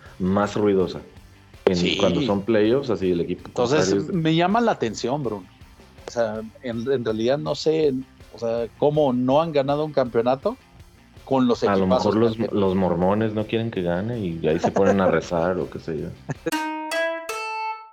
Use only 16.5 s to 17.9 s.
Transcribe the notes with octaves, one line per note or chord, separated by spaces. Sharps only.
D#4
E4
A4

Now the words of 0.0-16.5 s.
más ruidosa. Cuando son playoffs, así el equipo. Entonces, me llama la atención, Bruno. O sea, en, realidad no sé, o sea, cómo no han ganado un campeonato con los equipos. A lo mejor los, mormones no quieren que gane y ahí se ponen a rezar o qué sé yo.